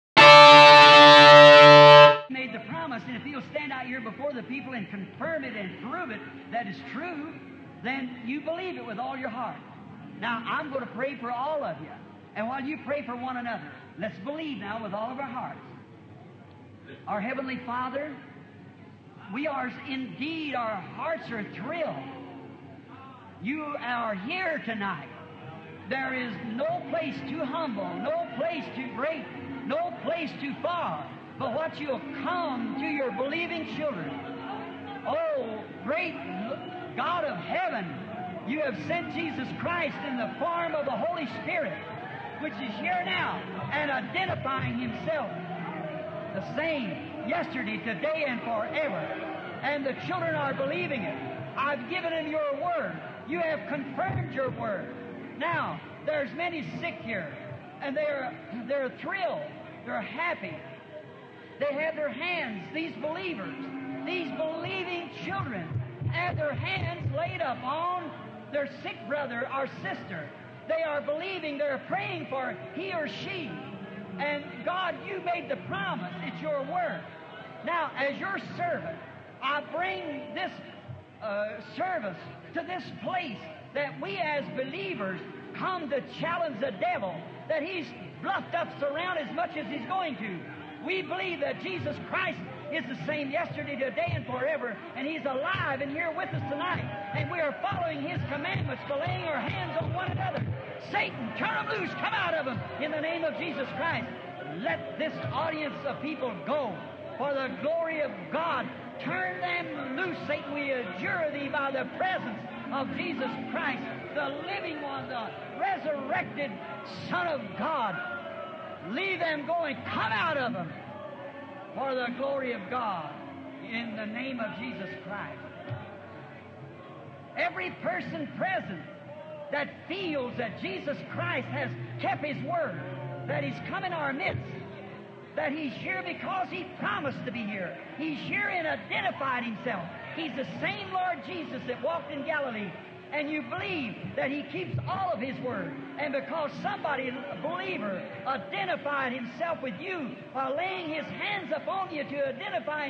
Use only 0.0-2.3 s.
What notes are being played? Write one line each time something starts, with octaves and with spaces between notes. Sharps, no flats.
A4 D5